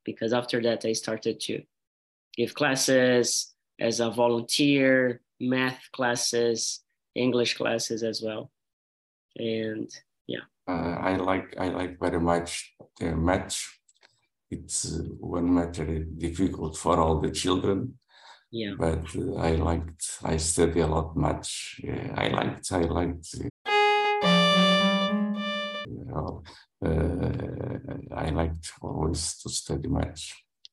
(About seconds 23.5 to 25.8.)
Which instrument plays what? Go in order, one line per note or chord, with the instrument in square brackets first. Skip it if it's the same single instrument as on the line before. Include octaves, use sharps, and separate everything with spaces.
[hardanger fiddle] G#4
[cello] F3 [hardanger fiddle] D5
[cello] F#3
G3
G#3
[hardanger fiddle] D5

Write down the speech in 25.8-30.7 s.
uh, i liked always to study much